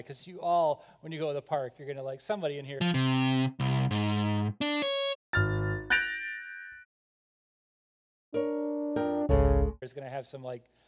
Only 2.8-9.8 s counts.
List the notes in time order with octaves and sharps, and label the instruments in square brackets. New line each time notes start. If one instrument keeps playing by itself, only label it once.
[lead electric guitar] F3
C3
C2
G#2
D4
C#5
[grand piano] G#1 F6 A6
F#6 G6 A6 A#6 D7 F7
[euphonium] D4 [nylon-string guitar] A#4 C#5
[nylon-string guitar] F2 A#4 G5
[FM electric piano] G#1 C#2 [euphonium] C#3 [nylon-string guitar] G#3 A4 C#5